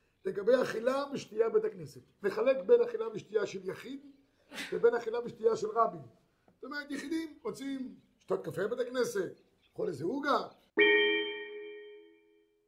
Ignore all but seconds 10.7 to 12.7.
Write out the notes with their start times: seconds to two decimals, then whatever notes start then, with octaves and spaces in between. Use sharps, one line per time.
10.77 E4 G#4 A#6 C#7 D7 G7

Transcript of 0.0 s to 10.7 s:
לגבי אכילה ושתייה בבית הכנסת. נחלק בין אכילה ושתייה של יחיד לבין אכילה ושתייה של רבים. זאת אומרת, יחידים רוצים לשתות קפה בבית הכנסת, לאכול איזה עוגה,